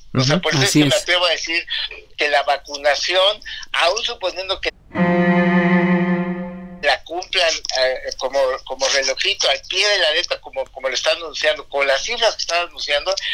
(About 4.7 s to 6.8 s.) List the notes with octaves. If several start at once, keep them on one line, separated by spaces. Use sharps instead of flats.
F3 F#3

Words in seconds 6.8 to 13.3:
la cumplan eh, como, como relojito al pie de la letra, como, como lo están anunciando, con las cifras que están anunciando,